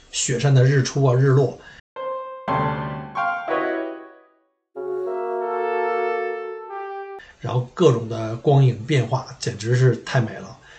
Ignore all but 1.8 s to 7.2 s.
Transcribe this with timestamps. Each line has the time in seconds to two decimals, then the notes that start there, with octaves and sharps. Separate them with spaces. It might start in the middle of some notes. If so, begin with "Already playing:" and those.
1.96 C5
2.48 D2 C3 G3 A3 C#4 C6
3.15 F5 G5 C6 C#6
3.48 E4 F#4 G4 B4 C#5 D#5
4.76 C#3 F#4
5.06 A#3 E5
5.42 A4
6.69 G4